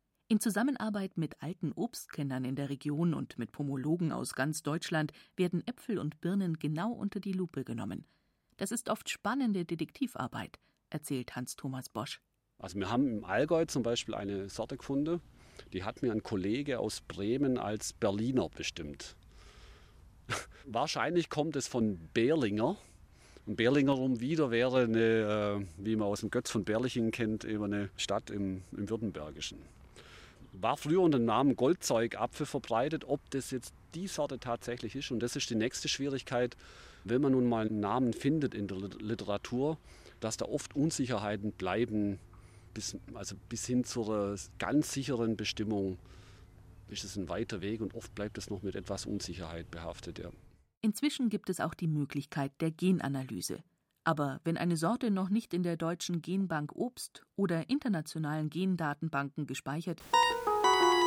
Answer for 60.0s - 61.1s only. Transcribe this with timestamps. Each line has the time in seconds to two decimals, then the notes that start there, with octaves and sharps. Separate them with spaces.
60.13 B4 A#5
60.30 A#4
60.47 G#4
60.64 F#4 B5
60.80 F4